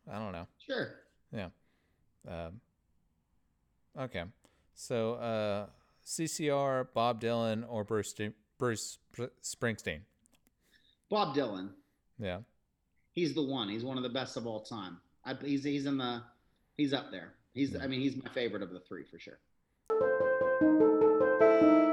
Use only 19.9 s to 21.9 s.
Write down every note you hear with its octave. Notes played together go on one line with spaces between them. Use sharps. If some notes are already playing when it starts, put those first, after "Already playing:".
Already playing: A4
C5
C5
C5
D#4
A4
A4
C5
E4 A4
D#4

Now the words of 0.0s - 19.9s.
I don't know. Sure. Yeah. Um, okay. So uh, CCR, Bob Dylan, or Bruce Bruce Springsteen. Bob Dylan. Yeah. He's the one. He's one of the best of all time. I, he's he's in the he's up there. He's I mean he's my favorite of the three for sure.